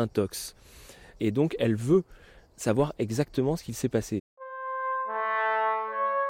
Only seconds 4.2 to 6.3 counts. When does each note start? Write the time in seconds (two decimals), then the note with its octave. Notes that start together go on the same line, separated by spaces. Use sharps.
4.40 C5
5.07 A3
5.90 C#5